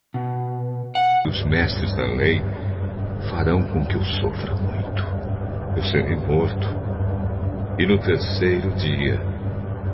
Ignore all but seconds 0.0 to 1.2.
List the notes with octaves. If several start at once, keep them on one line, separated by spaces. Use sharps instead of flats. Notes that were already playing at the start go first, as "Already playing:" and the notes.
B2
F#5